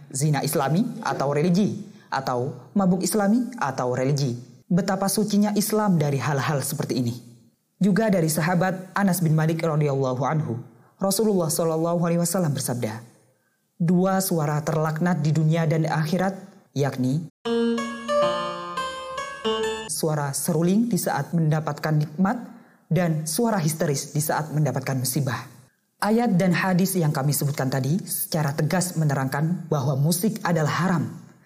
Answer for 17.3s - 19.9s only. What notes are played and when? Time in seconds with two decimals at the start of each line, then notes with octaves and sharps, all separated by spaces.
17.46 A#3
17.78 C#5
18.09 D5
18.22 F3
18.77 C5
19.18 C#5
19.45 A3
19.63 A5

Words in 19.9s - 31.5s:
suara seruling di saat mendapatkan nikmat dan suara histeris di saat mendapatkan musibah. Ayat dan hadis yang kami sebutkan tadi secara tegas menerangkan bahwa musik adalah haram.